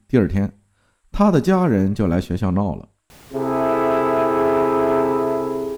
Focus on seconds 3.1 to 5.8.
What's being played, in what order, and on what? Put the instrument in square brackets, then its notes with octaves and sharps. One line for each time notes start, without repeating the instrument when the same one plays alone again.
[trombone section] C3 E4 G#4 A4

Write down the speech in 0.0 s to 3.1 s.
第二天，他的家人就来学校闹了，